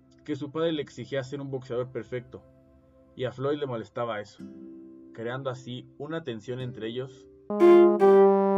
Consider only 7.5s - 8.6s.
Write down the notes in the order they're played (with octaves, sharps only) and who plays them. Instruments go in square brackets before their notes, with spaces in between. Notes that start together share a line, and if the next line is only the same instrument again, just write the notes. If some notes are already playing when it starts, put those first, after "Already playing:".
Already playing: [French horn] G#3
[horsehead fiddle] F4
[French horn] G3 [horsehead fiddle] G4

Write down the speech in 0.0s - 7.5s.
que su padre le exigía ser un boxeador perfecto, y a Floyd le molestaba eso, creando así una tensión entre ellos